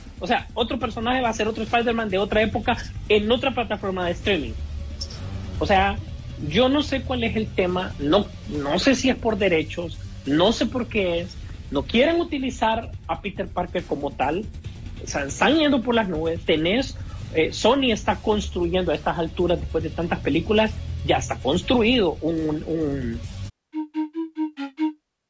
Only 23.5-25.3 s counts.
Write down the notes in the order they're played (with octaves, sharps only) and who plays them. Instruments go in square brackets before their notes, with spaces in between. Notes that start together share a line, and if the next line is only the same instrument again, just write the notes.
[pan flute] D#4
D#4
E4
D#4
C#4
D#4